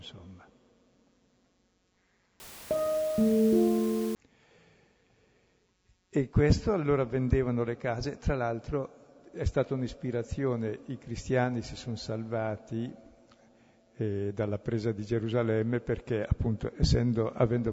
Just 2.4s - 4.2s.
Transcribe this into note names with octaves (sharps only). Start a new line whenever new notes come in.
D#5
A3
F4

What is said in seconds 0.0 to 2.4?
insomma.